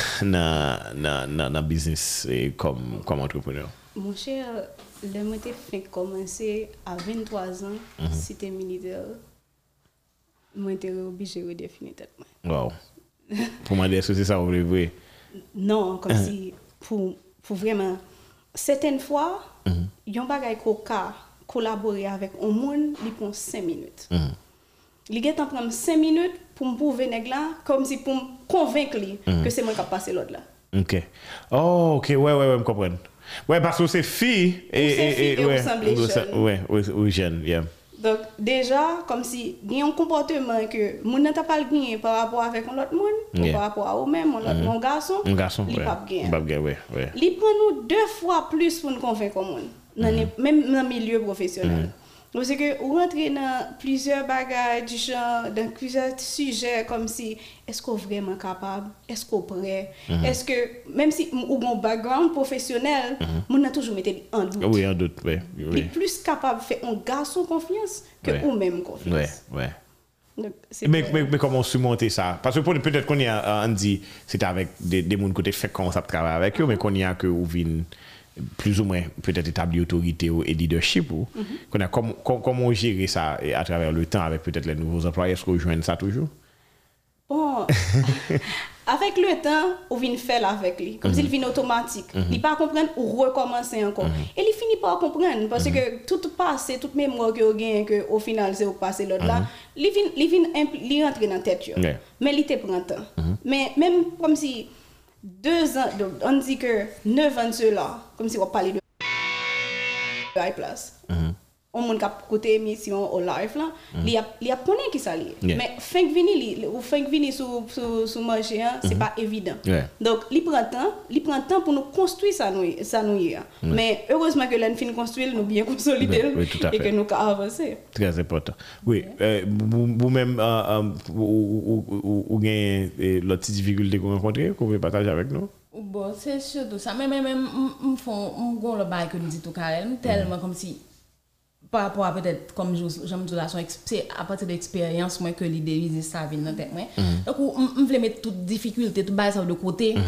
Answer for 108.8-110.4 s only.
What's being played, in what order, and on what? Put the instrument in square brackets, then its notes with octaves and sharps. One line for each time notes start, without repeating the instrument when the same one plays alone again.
[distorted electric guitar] B4 C#5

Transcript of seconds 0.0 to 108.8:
le business et comme, comme entrepreneur. Mon cher, le mot fin commencé à 23 ans, mm -hmm. c'était militaire. Moi, j'étais obligé de redéfinir tête. Wow. pour moi, est-ce que c'est ça vous voulez vrai? Non, comme Uh-huh. si pour pour vraiment certaines fois, Mhm. yon bagay ko ka collaborer avec un monde, il prend 5 minutes. Mhm. Il get en prendre 5 minutes pour me prouver là comme si pour me convaincre Mhm. que c'est moi qui a passé l'autre là. Ok. Oh, ok, ouais, ouais, ouais, je comprends. Ouais, parce que c'est fille et, fille et ouais. Ouais, oui, oui, jeune, yeah. Donc, déjà, comme si il y a un comportement que moun n'a pas gagné par rapport avec un autre monde, ou par rapport à un autre un garçon, Un garçon, il ouais. pas gagné. Ouais, ouais. Il prend nous deux fois plus pour nous convaincre au monde, dans les- même dans le milieu professionnel. Que ou rentrer dans plusieurs bagages du genre, dans plusieurs sujets comme si est-ce qu'on est vraiment capable, est-ce qu'on est prêt, est-ce que même si ou un background professionnel, on a toujours mis en doute. Oui, en doute, oui. Oui. plus capable de faire un garçon confiance que Ouais. ou confiance. ouais. Donc, c'est Mais, mais, mais comment surmonter ça? Parce que peut-être qu'on y a, on dit, c'était avec des, des gens côté fait qu'on ça travaille avec eux, mais qu'on y a que ou vin plus ou moins peut-être établi autorité ou, et leadership ou a comment comment gérer ça à travers le temps avec peut-être les nouveaux employés est-ce qu'on joigne ça toujours? Bon, avec le temps, on vient faire avec lui. Comme s'il vient automatique. Il pas comprendre ou recommencer encore. Et il finit par comprendre. Parce que tout passé, toute mémoire que vous gagnez, que au final, c'est au passé l'autre là, il vient, il vient impl- il rentre dans la tête. Mais il te prend temps. Mais même comme si deux ans, donc, on dit que neuf ans de cela, comme si on parlait de